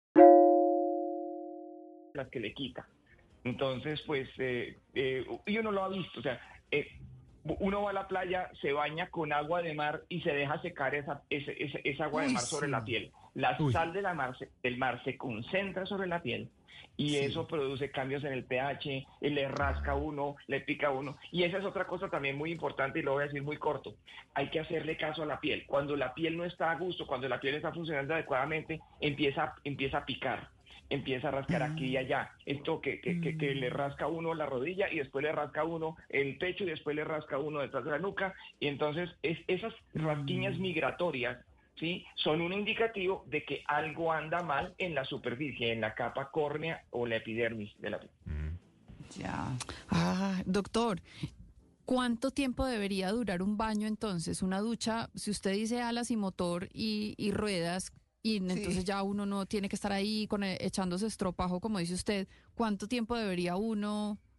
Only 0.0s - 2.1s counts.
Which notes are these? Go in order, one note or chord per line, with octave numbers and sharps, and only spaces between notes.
D#4 F4 C#5 F5